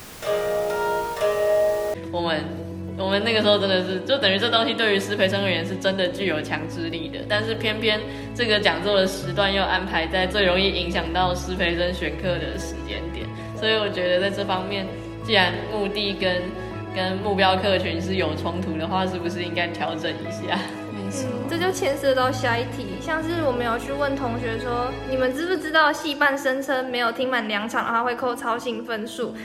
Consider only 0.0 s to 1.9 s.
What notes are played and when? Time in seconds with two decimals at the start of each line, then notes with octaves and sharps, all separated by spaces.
0.22 A#2 F3 G#3 D5
0.70 A#4
1.16 A#2 G#3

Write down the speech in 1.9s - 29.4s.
我们。我们那个时候真的是，就等于这东西对于师培生而言是真的具有强制力的，但是偏偏这个讲座的时段又安排在最容易影响到师培生选课的时间点，所以我觉得在这方面，既然目的跟跟目标客群是有冲突的话，是不是应该调整一下？这就牵涉到下一题，像是我们有去问同学说，你们知不知道戏班声称没有听满两场的话会扣超性分数？